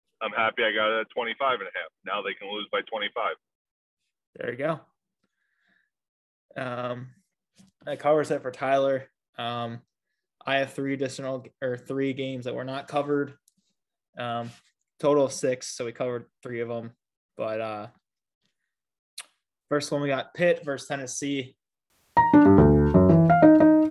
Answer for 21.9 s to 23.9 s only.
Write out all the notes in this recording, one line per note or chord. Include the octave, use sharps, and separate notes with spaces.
A#5
D4
G2
D2
F#2
E3
F5
D#4
D#4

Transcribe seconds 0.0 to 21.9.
I'm happy I got it at 25 and a half. Now they can lose by 25. There you go. Um, that covers it for Tyler. Um, I have three additional or three games that were not covered. Um, total of six, so we covered three of them. But uh, first one we got Pitt versus Tennessee.